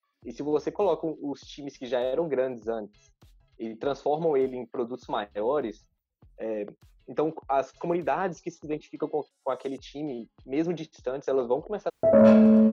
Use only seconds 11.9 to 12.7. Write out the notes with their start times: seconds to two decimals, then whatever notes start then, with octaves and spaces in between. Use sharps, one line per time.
12.03 E5
12.13 A3 C#5 D#5